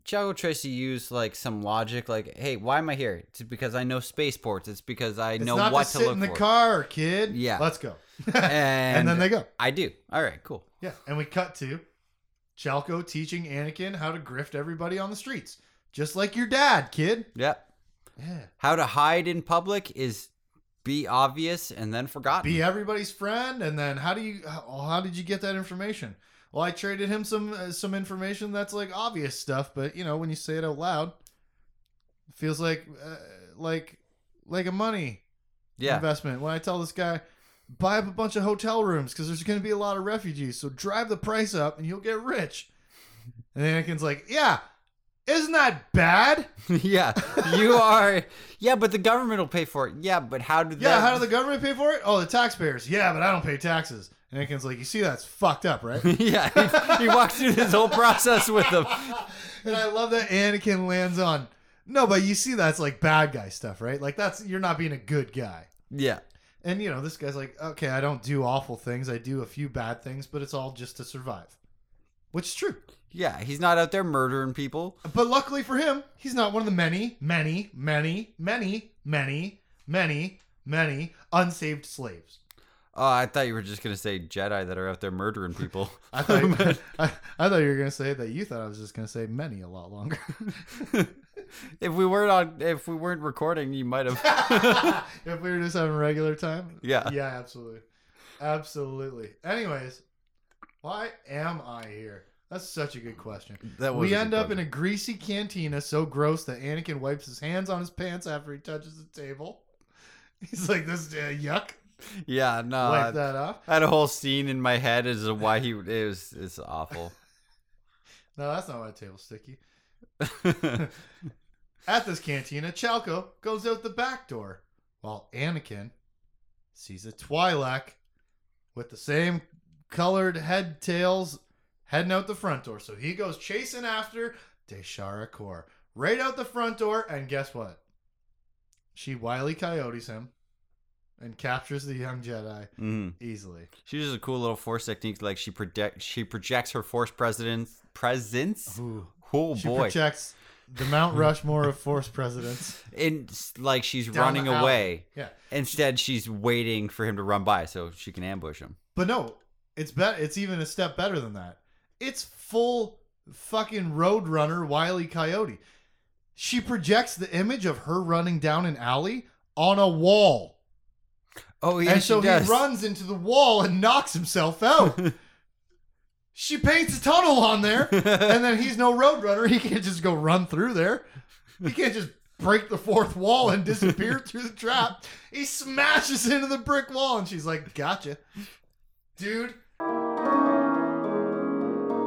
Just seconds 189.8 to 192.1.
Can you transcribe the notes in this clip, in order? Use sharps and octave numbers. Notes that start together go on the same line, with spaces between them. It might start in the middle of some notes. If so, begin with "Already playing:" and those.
Already playing: D#3 E4 G4
A#3
B3 D#4
C#4
D#4
E3
E3
G#3
C#4
A#2
A#3 D#4